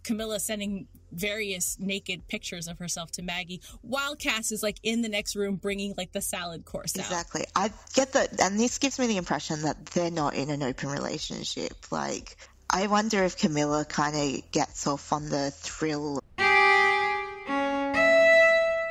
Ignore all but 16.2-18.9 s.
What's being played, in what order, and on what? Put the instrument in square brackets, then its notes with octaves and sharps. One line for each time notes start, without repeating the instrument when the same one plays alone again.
[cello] G4 G#4
C#4
E5